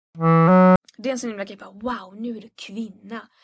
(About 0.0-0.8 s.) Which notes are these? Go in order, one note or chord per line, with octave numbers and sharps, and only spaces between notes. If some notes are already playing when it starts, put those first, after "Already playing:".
E3
F#3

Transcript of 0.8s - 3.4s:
det är en sån himla grej, bara, wow nu är du kvinna.